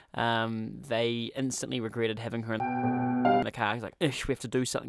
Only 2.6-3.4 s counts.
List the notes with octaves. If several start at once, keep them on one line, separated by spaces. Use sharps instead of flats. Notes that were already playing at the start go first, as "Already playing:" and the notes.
Already playing: B2 G5
B2
G3 F5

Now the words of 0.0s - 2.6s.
um, they instantly regretted having her in